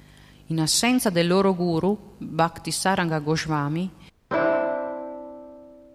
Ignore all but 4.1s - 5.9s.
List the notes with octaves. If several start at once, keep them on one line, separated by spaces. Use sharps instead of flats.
C4 D4 E4